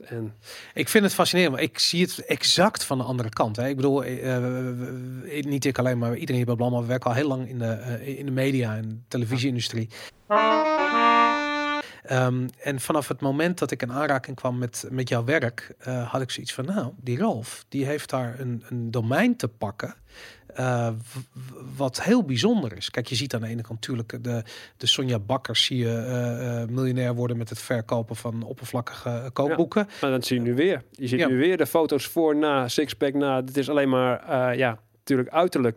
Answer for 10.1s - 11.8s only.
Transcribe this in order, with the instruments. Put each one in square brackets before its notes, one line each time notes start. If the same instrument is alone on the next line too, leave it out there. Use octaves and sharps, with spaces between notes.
[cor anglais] G#3
[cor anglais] A3 [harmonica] D4
[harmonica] D#4
D#4
F#3 D4
[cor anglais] A#3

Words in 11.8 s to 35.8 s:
Ehm, en vanaf het moment dat ik in aanraking kwam met, met jouw werk, had ik zoiets van, nou, die Ralf, die heeft daar een, een domein te pakken. Eh, wat heel bijzonder is. Kijk, je ziet aan de ene kant natuurlijk de, de Sonja Bakkers zie je eh, eh, miljonair worden met het verkopen van oppervlakkige kookboeken. maar dat zie je nu weer. Je ziet Ja. nu weer de foto's voor, na, sixpack, na. Het is alleen maar, ja, natuurlijk uiterlijk.